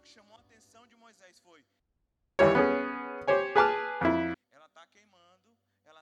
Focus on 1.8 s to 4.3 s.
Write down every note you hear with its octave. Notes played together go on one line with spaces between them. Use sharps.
D#2 E3 G3 C#5
B3 C#4 G#4
G4 C5 C#5 G#5
G#4 B4 G#5 A5 D6 F6
F2 E4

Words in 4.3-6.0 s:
ela está queimando, ela